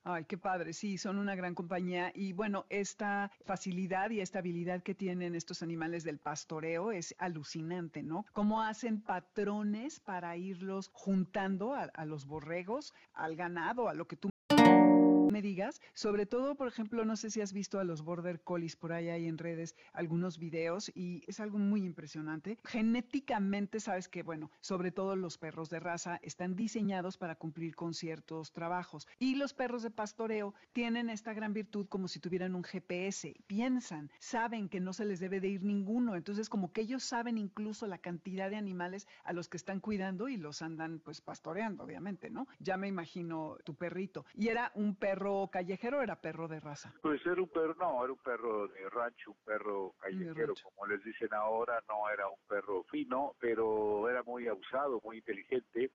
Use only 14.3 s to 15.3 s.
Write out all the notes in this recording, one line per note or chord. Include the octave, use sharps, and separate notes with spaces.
D4
A#3
F#3